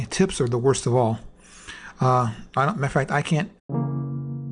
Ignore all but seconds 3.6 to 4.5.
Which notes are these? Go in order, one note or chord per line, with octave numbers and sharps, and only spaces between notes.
C#3 E3 A#3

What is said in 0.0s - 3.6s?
Tips are the worst of all. Uh, I matter of fact, I can't.